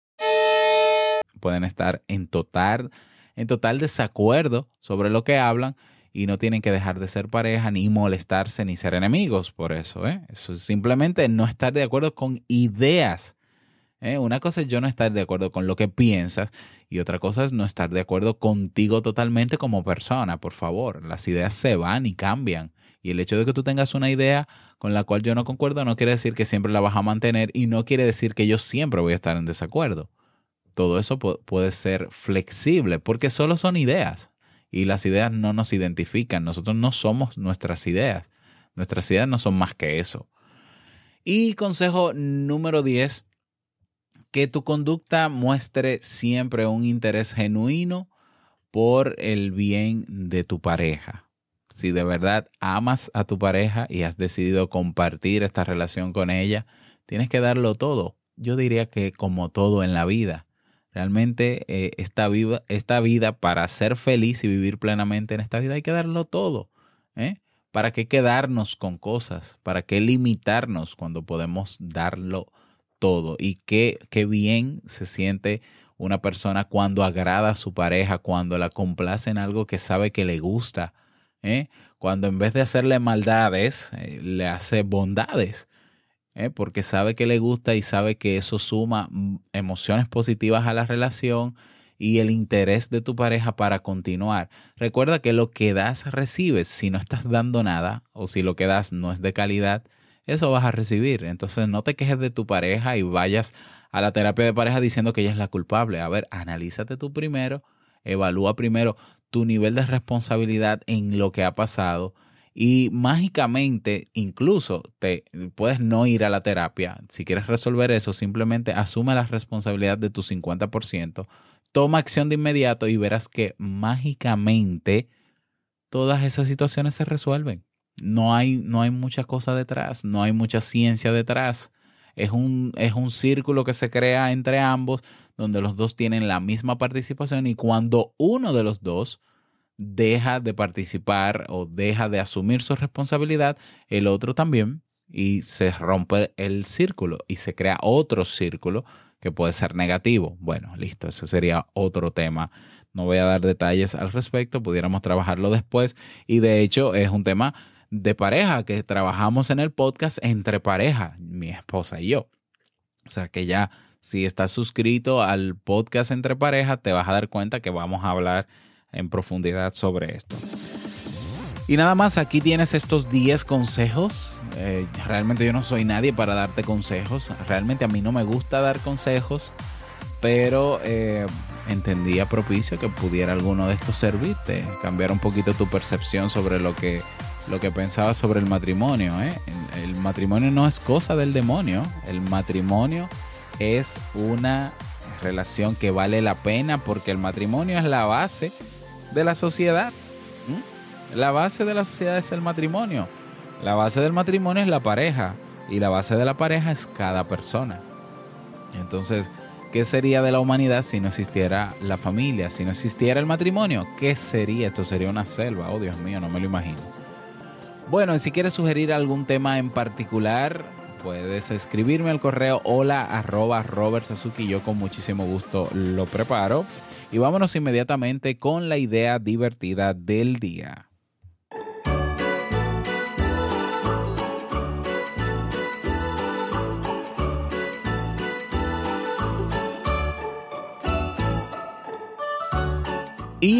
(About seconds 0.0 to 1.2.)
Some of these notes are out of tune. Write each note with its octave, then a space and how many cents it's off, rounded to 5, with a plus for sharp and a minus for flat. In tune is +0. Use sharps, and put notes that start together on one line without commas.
A4 -15 D#5 +0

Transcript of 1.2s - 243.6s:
pueden estar en total, en total desacuerdo sobre lo que hablan y no tienen que dejar de ser pareja, ni molestarse, ni ser enemigos por eso. ¿eh? Eso es simplemente no estar de acuerdo con ideas ¿eh? Una cosa es yo no estar de acuerdo con lo que piensas y otra cosa es no estar de acuerdo contigo totalmente como persona. Por favor, las ideas se van y cambian. Y el hecho de que tú tengas una idea con la cual yo no concuerdo no quiere decir que siempre la vas a mantener y no quiere decir que yo siempre voy a estar en desacuerdo. Todo eso puede ser flexible porque solo son ideas y las ideas no nos identifican. Nosotros no somos nuestras ideas. Nuestras ideas no son más que eso. Y consejo número 10, que tu conducta muestre siempre un interés genuino por el bien de tu pareja. Si de verdad amas a tu pareja y has decidido compartir esta relación con ella, tienes que darlo todo. Yo diría que como todo en la vida. Realmente eh, esta, vida, para ser feliz y vivir plenamente en esta vida hay que darlo todo. ¿eh? ¿Para qué quedarnos con cosas? ¿Para qué limitarnos cuando podemos darlo todo. Y qué, qué bien se siente una persona cuando agrada a su pareja, cuando la complace en algo que sabe que le gusta, ¿eh? cuando en vez de hacerle maldades, eh, le hace bondades, ¿eh? porque sabe que le gusta y sabe que eso suma mm, emociones positivas a la relación y el interés de tu pareja para continuar. Recuerda que lo que das recibes. Si no estás dando nada o si lo que das no es de calidad, eso vas a recibir. Entonces no te quejes de tu pareja y vayas a la terapia de pareja diciendo que ella es la culpable. A ver, analízate tú primero, evalúa primero tu nivel de responsabilidad en lo que ha pasado y mágicamente incluso te puedes no ir a la terapia. Si quieres resolver eso, simplemente asume la responsabilidad de tu 50%, toma acción de inmediato y verás que mágicamente todas esas situaciones se resuelven. No hay, no hay mucha cosa detrás, no hay mucha ciencia detrás. Es un, es un círculo que se crea entre ambos, donde los dos tienen la misma participación y cuando uno de los dos deja de participar o deja de asumir su responsabilidad, el otro también, y se rompe el círculo y se crea otro círculo que puede ser negativo. Bueno, listo, ese sería otro tema. No voy a dar detalles al respecto, pudiéramos trabajarlo después y de hecho es un tema de pareja que trabajamos en el podcast entre pareja, mi esposa y yo. O sea que ya si estás suscrito al podcast entre pareja, te vas a dar cuenta que vamos a hablar en profundidad sobre esto. Y nada más, aquí tienes estos 10 consejos. Eh, realmente yo no soy nadie para darte consejos. Realmente a mí no me gusta dar consejos, pero eh, entendía propicio que pudiera alguno de estos servirte, cambiar un poquito tu percepción sobre lo que, lo que pensabas sobre el matrimonio. ¿eh? el matrimonio no es cosa del demonio. El matrimonio es una relación que vale la pena porque el matrimonio es la base de la sociedad. La base de la sociedad es el matrimonio. La base del matrimonio es la pareja. Y la base de la pareja es cada persona. Entonces, ¿qué sería de la humanidad si no existiera la familia? Si no existiera el matrimonio, ¿qué sería? Esto sería una selva. Oh, Dios mío, no me lo imagino. Bueno, si quieres sugerir algún tema en particular, puedes escribirme al correo hola arroba Robert Sasuki. Yo con muchísimo gusto lo preparo. Y vámonos inmediatamente con la idea divertida del día. Y